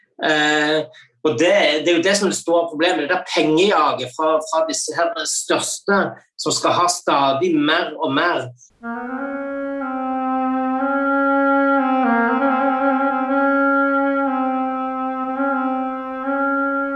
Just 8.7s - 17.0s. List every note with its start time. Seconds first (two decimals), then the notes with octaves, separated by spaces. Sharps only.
8.83 A#3
8.95 B3
9.08 C4
9.19 C#4
9.82 C4
10.81 C#4
11.80 C4
12.04 A#3
12.29 C4
12.39 C#4
12.50 C4
12.61 C#4
12.70 C4
12.81 C#4
12.90 C4
13.01 C#4
13.11 C4
13.27 C#4
14.27 C4
15.26 C4
15.38 C#4
15.52 C4
16.24 C#4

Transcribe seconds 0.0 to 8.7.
Eh, og det, det, er jo det som er det store problemet. Det er pengejaget fra, fra disse her største som skal ha stadig mer og mer.